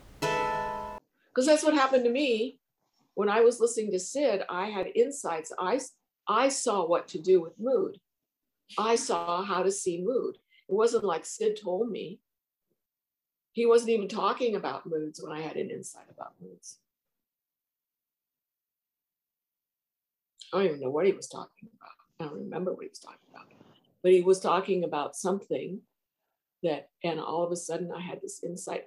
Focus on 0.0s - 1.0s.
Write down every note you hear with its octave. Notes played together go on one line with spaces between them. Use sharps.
G#3 A4 B4 E5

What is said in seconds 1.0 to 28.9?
Because that's what happened to me when I was listening to Sid. I had insights. I, I saw what to do with mood. I saw how to see mood. It wasn't like Sid told me. He wasn't even talking about moods when I had an insight about moods. I don't even know what he was talking about. I don't remember what he was talking about. But he was talking about something that, and all of a sudden I had this insight.